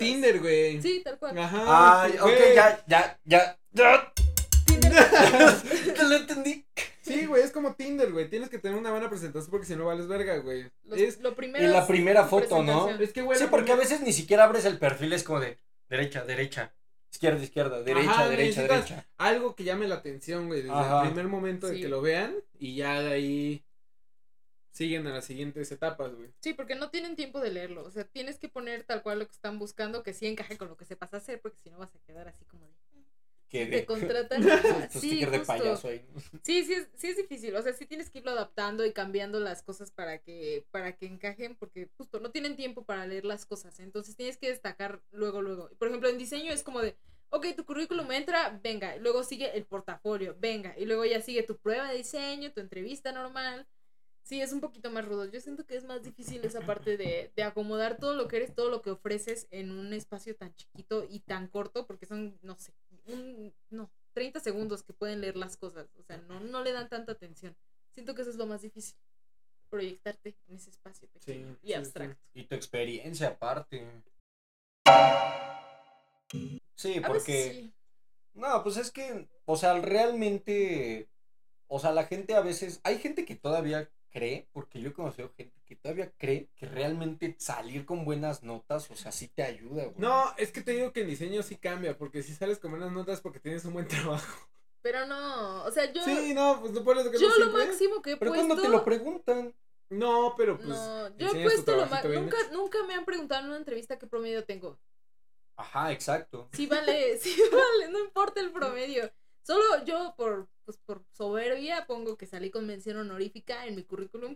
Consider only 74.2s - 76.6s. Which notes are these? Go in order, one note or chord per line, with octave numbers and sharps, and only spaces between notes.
C#5 E5 F5 G5 A#5 C#6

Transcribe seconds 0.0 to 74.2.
Tinder, güey. Sí, tal cual. Ajá. Ay, ok, ya, ya, ya. ya. Tinder, Te lo entendí. Sí, güey, es como Tinder, güey. Tienes que tener una buena presentación porque si no vales verga, güey. los- Es, lo primero Y la primera foto, ¿no? presentación. es que, güey. Sí, porque a veces ni siquiera abres el perfil, es como de derecha, derecha, izquierda, izquierda, derecha, Ajá, derecha, derecha. Algo que llame la atención, güey, desde Ajá. el primer momento de que lo vean y ya de ahí siguen a las siguientes etapas, güey. Sí, porque no tienen tiempo de leerlo. O sea, tienes que poner tal cual lo que están buscando, que sí encaje con lo que sepas hacer, porque si no vas a quedar así como de. Que Te contratan. sí, de justo. payaso ahí. Sí, sí es, sí es difícil, o sea, sí tienes que irlo adaptando y cambiando las cosas para que, para que encajen, porque justo no tienen tiempo para leer las cosas, entonces tienes que destacar luego, luego. Por ejemplo, en diseño es como de, ok, tu currículum entra, venga, luego sigue el portafolio, venga, y luego ya sigue tu prueba de diseño, tu entrevista normal. Sí, es un poquito más rudo. Yo siento que es más difícil esa parte de, de acomodar todo lo que eres, todo lo que ofreces en un espacio tan chiquito y tan corto, porque son, no sé, un, no, 30 segundos que pueden leer las cosas. O sea, no, no le dan tanta atención. Siento que eso es lo más difícil. Proyectarte en ese espacio pequeño Sí, y sí, abstracto. Y tu experiencia aparte.